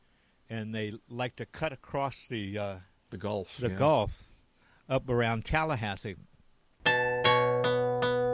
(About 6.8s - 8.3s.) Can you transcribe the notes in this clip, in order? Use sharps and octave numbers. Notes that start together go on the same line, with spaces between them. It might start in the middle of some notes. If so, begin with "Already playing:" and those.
B2 A5
B2 C#5
B3
B3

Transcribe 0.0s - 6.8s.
and they like to cut across the uh, the Gulf. the yeah. Gulf up around Tallahassee.